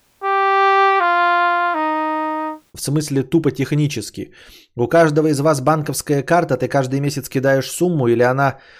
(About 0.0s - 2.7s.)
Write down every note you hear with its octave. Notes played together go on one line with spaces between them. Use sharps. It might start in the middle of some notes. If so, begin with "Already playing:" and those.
G4
F4
D#4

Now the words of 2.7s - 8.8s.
В смысле тупо технически. У каждого из вас банковская карта, ты каждый месяц кидаешь сумму или она